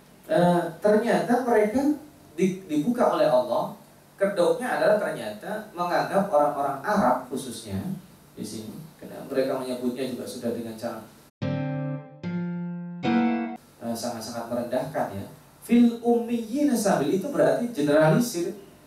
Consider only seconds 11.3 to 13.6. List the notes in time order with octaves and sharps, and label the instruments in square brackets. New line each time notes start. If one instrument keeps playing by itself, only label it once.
[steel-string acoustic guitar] D3 C4
F3
A3 A#3 E4 B4 F5 F#5